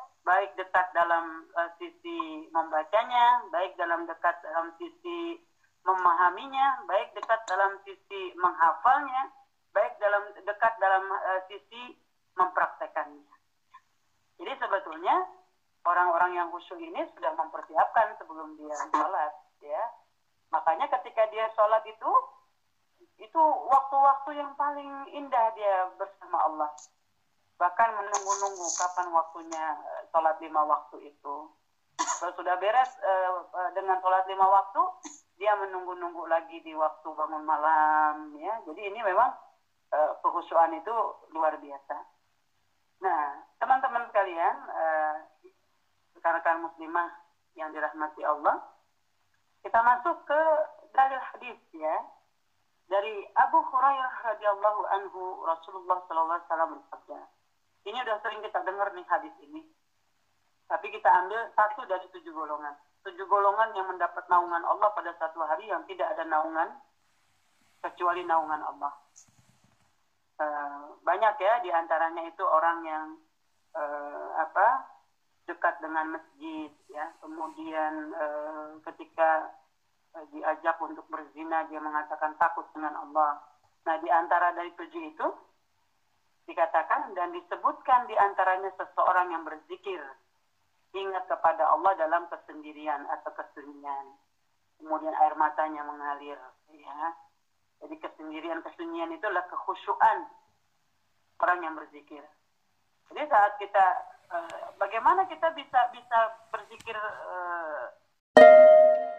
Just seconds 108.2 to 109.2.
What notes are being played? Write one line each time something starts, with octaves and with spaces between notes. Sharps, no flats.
D#5 F5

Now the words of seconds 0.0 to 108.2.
Baik dekat dalam uh, sisi membacanya, baik dalam dekat dalam sisi memahaminya, baik dekat dalam sisi menghafalnya, baik dalam dekat dalam uh, sisi mempraktekannya. Jadi sebetulnya orang-orang yang khusyuk ini sudah mempersiapkan sebelum dia sholat, ya Makanya ketika dia sholat itu, itu waktu-waktu yang paling indah dia bersama Allah. Bahkan menunggu-nunggu kapan waktunya eh, sholat lima waktu itu. Kalau sudah beres uh, dengan sholat lima waktu, dia menunggu-nunggu lagi di waktu bangun malam. ya. Jadi ini memang uh, kehusuan itu luar biasa. Nah, teman-teman sekalian, uh, rekan-rekan muslimah yang dirahmati Allah, kita masuk ke dalil hadis ya. Dari Abu Hurairah radhiyallahu anhu Rasulullah sallallahu alaihi wasallam bersabda. Ini udah sering kita dengar nih hadis ini. Tapi kita ambil satu dari tujuh golongan. Tujuh golongan yang mendapat naungan Allah pada satu hari yang tidak ada naungan kecuali naungan Allah. Uh, banyak ya di antaranya itu orang yang uh, apa dekat dengan masjid ya kemudian e, ketika diajak untuk berzina dia mengatakan takut dengan Allah. Nah di antara dari tujuh itu dikatakan dan disebutkan di antaranya seseorang yang berzikir ingat kepada Allah dalam kesendirian atau kesunyian. Kemudian air matanya mengalir ya. Jadi kesendirian kesunyian itulah kekhusyuan orang yang berzikir. Jadi saat kita Eh, bagaimana kita bisa bisa berzikir uh,